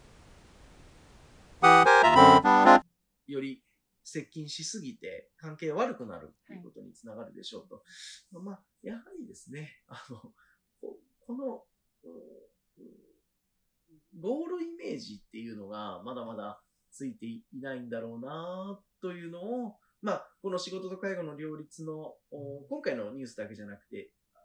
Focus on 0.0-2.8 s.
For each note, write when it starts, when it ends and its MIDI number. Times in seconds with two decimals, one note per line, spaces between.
1.63 1.83 52
1.63 1.83 67
1.63 1.83 78
1.63 1.83 87
1.86 2.02 67
1.86 2.02 70
1.86 2.02 72
1.86 2.02 80
2.03 2.14 39
2.03 2.14 65
2.03 2.14 76
2.03 2.14 82
2.15 2.37 42
2.15 2.37 50
2.15 2.37 60
2.15 2.37 83
2.44 2.65 55
2.44 2.65 59
2.44 2.65 62
2.65 2.76 56
2.65 2.76 60
2.65 2.76 62
2.65 2.76 65